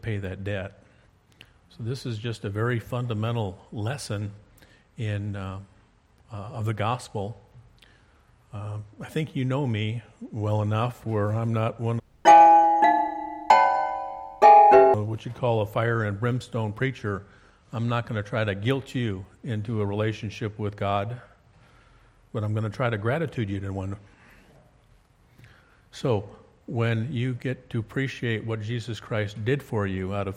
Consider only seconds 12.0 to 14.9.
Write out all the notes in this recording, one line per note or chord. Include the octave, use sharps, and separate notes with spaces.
E4 C#5 E5 F5 G#5 D6
D#4 F5
C#5 D#5 F#5 G5 A5 B5
G#4 A4 D#5 E5 G5 G#5
C#4 G4 B4 E5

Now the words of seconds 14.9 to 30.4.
of what you call a fire and brimstone preacher. I'm not going to try to guilt you into a relationship with God, but I'm going to try to gratitude you to one. So, when you get to appreciate what Jesus Christ did for you out of